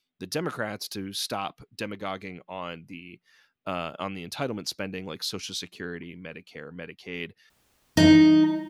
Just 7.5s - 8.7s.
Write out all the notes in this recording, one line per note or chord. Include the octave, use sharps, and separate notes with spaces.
D#4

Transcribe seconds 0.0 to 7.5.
the democrats to stop demagoguing on the uh, on the entitlement spending like social security medicare medicaid